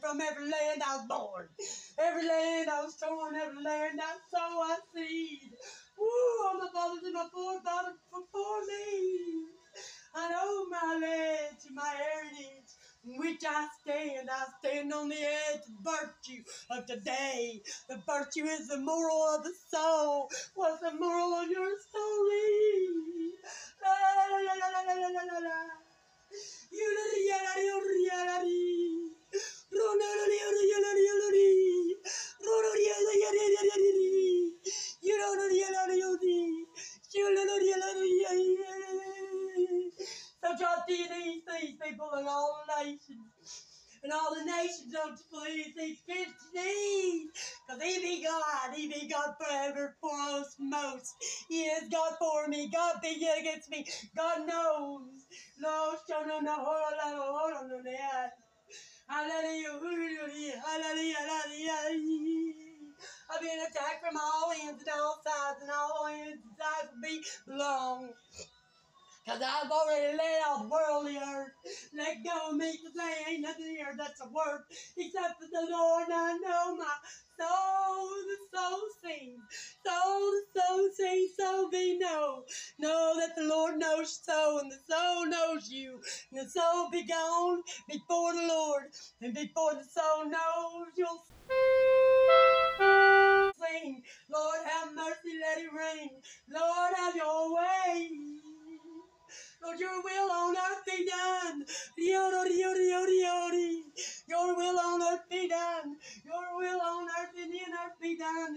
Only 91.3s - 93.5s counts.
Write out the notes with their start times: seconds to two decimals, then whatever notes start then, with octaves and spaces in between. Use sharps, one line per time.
91.50 C5
92.28 E5
92.80 G4 F#6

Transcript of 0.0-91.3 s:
from every land I was born. Every land I was torn, every land I sow I seed. Woo, all my fathers and my forefathers before me. I know my land and my heritage, which I stand. I stand on the edge of virtue of today. The virtue is the moral of the soul. What's the moral of your story? La la la la la la la la la la. You don't know the LRUD. You don't know the LRUD. So trust the these people in all the nations. And all the nations don't please these 50 knees. Because he be God. He be God forever, foremost, most. He is God for me. God be against me. God knows. No, show no, no, hold on, hold on, hold on, Hallelujah, hallelujah, hallelujah. I've been attacked from all ends and all sides, and all ends and sides be long. Cause I've already laid off worldly earth. Let go of me, cause there ain't nothing here that's a worth except for the Lord. I know my soul, the soul sings. Soul, the soul sings, so be know. Know that the Lord knows soul, and the soul knows you. And the soul be gone before the Lord. And before the soul knows, you'll